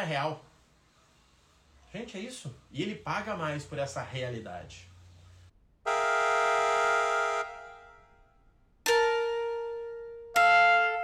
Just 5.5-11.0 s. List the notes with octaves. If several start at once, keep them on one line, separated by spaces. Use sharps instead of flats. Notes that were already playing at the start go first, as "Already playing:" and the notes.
G#4 A#4 E5 F5 G5
A#4 A5
A4 F5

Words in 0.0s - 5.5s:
é real. Gente, é isso. E ele paga mais por essa realidade.